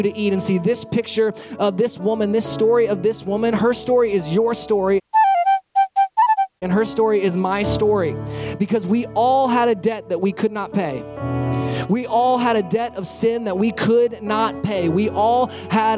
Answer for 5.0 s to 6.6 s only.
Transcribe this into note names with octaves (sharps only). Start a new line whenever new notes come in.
A5
G5
F5
G5
G5
G5
A5
B5
A5
G5